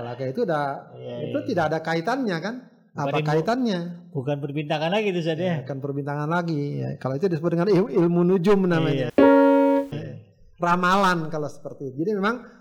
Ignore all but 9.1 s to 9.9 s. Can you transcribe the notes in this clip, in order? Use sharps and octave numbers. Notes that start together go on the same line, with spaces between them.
C#4 A#4